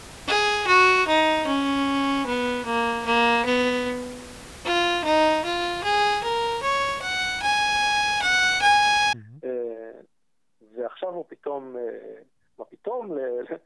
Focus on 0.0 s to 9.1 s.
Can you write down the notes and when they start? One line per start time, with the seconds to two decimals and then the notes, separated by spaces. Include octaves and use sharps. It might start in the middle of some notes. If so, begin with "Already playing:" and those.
0.28 G#4
0.67 F#4
1.08 D#4
1.47 C#4
2.26 B3
2.66 A#3
3.06 A#3
3.46 B3
4.65 F4
5.04 D#4
5.45 F4
5.84 G#4
6.23 A#4
6.63 C#5
7.02 F#5
7.42 G#5
8.22 F#5
8.62 G#5